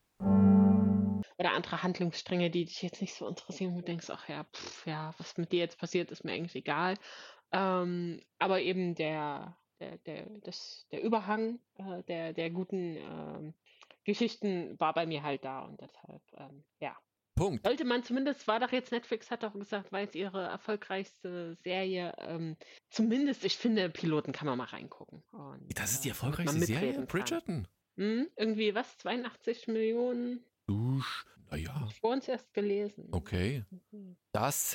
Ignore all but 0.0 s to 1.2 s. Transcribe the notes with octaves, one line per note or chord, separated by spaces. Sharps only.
G2 A3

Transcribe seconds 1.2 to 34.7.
oder andere Handlungsstränge, die dich jetzt nicht so interessieren, wo du denkst, ach ja, pff, ja, was mit dir jetzt passiert, ist mir eigentlich egal. Ähm, aber eben der, der, der, das, der Überhang äh, der, der guten ähm, Geschichten war bei mir halt da und deshalb, ähm, ja. Punkt. Sollte man zumindest, war doch jetzt Netflix, hat doch gesagt, war jetzt ihre erfolgreichste Serie. Ähm, zumindest, ich finde, Piloten kann man mal reingucken. Und, Das ist die äh, erfolgreichste Serie. Bridgerton. Hm, irgendwie was? 82 Millionen? Dusch. Naja, Vor uns erst gelesen. okay. Das